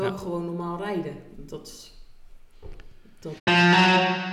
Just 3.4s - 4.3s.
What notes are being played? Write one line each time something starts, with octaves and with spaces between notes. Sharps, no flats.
F3
F#3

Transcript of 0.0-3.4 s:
ook Ja. gewoon normaal rijden. Dat, dat,